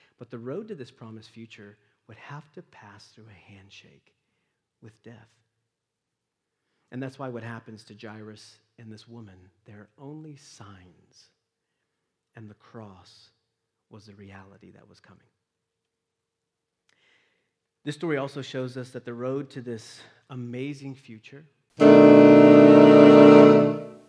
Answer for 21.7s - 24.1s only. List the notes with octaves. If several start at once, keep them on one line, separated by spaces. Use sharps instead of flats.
B2 D#3 A3 D4 D#4